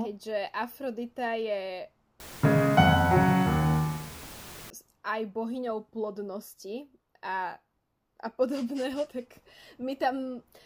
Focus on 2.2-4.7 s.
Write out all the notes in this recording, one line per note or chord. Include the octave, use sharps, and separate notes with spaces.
C#3 G#3
F2 F#5
C#3 F#3
D#2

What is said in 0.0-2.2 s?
keďže Afrodita je